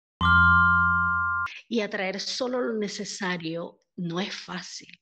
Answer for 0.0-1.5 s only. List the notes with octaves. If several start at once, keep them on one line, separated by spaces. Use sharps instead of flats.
F2 C6 D6 F6